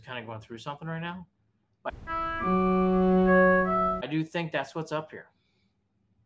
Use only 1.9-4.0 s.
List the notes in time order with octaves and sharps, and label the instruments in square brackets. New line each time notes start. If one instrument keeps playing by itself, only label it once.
[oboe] E4
[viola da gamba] F#3 [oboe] D6
[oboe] C#5
E5